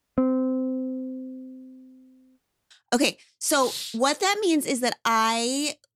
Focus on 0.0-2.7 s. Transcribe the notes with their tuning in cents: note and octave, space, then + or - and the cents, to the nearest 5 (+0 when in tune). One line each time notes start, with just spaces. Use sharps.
C4 -20